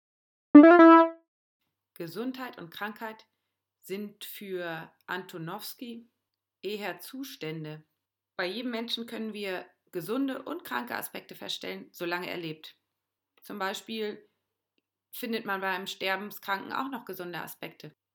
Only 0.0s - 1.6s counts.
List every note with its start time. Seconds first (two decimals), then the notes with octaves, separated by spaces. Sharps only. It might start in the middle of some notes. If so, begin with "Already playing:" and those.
0.55 D4
0.63 E4
0.71 F4
0.79 E4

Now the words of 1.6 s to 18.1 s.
Gesundheit und Krankheit sind für Antonowski eher Zustände. Bei jedem Menschen können wir gesunde und kranke Aspekte feststellen, solange er lebt. Zum Beispiel findet man beim Sterbenskranken auch noch gesunde Aspekte.